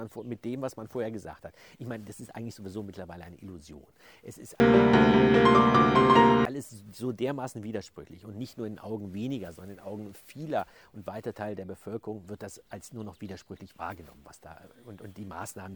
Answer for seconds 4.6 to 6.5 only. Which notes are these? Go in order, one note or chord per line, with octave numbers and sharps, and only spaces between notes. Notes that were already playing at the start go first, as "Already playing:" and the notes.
Already playing: D2 C3 G3 A#3
G3
D2
C3
A#3
C6
G3 D6
D2 D6
C3 C6
C6
A#3 A#5